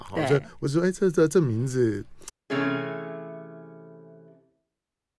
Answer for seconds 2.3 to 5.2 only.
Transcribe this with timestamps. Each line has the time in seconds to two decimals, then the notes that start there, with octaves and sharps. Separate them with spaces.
2.50 C3 E3 A3 C#4 G#4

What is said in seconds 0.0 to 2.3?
好，这我说，哎，这这这名字